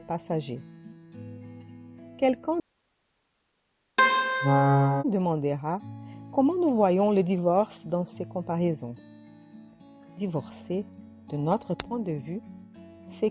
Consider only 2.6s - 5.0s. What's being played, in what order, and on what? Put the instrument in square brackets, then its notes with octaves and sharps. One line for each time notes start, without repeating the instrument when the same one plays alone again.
[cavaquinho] C5
[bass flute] C#3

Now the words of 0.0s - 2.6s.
passagers. Quelqu'un